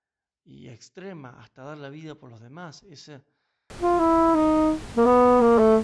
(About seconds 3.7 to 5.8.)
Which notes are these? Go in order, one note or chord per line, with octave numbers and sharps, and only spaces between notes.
F4
E4
D#4
A#3
B3
A#3
A3